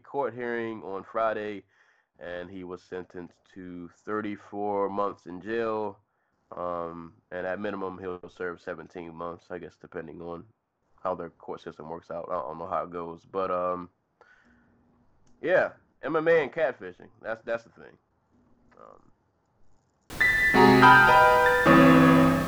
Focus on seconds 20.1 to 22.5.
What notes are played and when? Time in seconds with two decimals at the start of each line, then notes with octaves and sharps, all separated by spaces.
20.21 A6 B6
20.54 C3 G#3 F#4 G#4 A#5
20.82 G5 A5 B5 D#6 F6 G6
21.07 B4 D#5 G5 A#5
21.46 A6
21.65 G1 E3 A3 C4 C#5 D#6